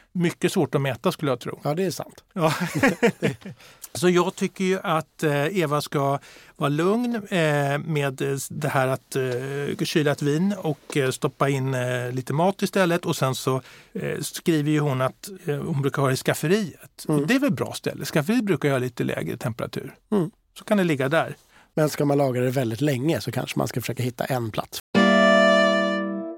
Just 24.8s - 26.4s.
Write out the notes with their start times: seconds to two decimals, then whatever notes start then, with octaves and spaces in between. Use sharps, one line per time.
24.95 G3 A#3 E4 D5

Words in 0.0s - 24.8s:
Mm. Mycket svårt att mäta skulle jag tro. Ja, det är sant. Ja. Så jag tycker ju att eh, Eva ska vara lugn eh, med eh, det här att kyla ett vin och stoppa in lite mat istället. Och sen så skriver ju hon att hon brukar ha det i skafferiet. Och det är väl ett bra ställe. Skafferiet brukar ju ha lite lägre temperatur. Mm. Så kan det ligga där. Men ska man lagra det väldigt länge så kanske man ska försöka hitta en plats